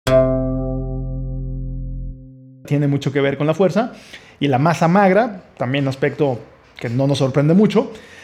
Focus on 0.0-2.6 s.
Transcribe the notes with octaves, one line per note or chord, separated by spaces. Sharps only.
F1 C3